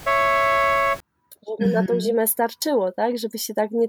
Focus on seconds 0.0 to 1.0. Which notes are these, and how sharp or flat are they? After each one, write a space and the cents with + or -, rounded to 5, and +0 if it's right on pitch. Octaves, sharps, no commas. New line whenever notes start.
C#5 +0 E5 +10